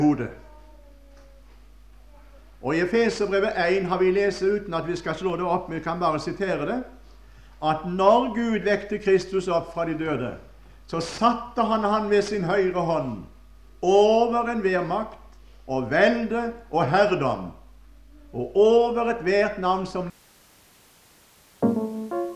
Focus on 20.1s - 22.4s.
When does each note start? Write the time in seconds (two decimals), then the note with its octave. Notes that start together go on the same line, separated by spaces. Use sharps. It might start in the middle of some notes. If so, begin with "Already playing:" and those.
21.62 G2 A#2 G#3 A#3 C#4
21.76 A3
22.11 F4 C#5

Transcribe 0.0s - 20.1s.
hodet. Og I Efeserbrevet 1 har vi lest uten at vi skal slå det opp, vi kan bare sitere det, at når Gud vekte Kristus opp fra de døde, så satte han han ved sin høyre hånd over enhver makt og velde og herredom, og over ethvert navn som